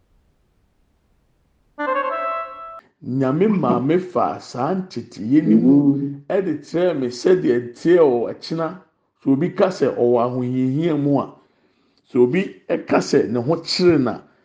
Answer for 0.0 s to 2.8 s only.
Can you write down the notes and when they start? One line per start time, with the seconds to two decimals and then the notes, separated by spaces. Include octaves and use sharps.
1.79 D4
1.87 C5
1.95 C#5
2.03 C5
2.11 E5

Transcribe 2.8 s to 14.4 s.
Nyame maame fa saa nteteyɛ ne mu. Ɛde kyerɛ mi sɛdeɛ teɛ wɔ ɛkyina sɛ obi ka sɛ ɔwɔ ahohiahia mu a sɛ obi ka sɛ ne ho kyere na